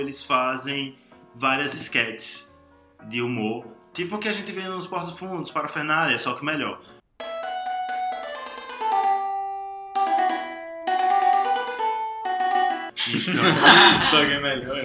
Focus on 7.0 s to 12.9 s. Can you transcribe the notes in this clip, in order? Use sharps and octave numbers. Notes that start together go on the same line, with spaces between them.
E5
F#5
F#5
F#5
E5
D5
C5
C5
C5
B4
A4
G4
G4
G4
E4
F#4
E4
F#4
F#4
G4
F#4
G4
B4
B4
B4
A4
F#4
F#4
G4
F#4
E4